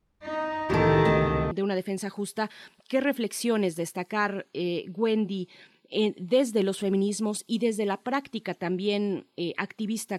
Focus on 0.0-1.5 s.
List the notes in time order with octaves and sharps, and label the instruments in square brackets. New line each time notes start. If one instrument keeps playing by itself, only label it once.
[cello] D#4
[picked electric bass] C2 A2 E3 [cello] D#3 [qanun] G4 A4
[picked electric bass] C#2 C3 A3 [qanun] D#5 A5